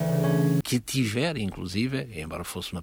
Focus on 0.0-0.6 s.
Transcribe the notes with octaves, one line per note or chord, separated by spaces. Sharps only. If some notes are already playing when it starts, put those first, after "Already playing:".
Already playing: D2 E3
C#3
B1 C#4